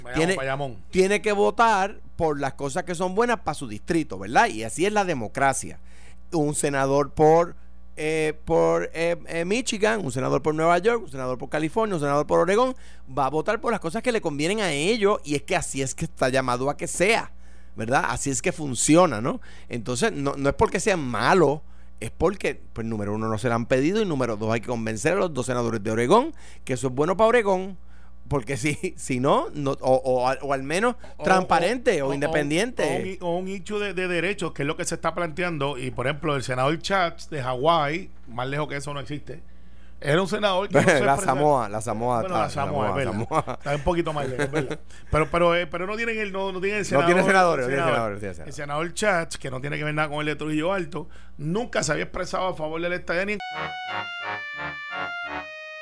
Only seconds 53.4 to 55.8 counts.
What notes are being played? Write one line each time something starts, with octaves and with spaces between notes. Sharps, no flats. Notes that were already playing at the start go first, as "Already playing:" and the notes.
Already playing: F#5
D#2 D#3 F#3
G#2 F#3 F5
G#2 F#3 D5
D2 D3 F3
F#2 D3 F#3 F5
D2 D3 F#3 D#5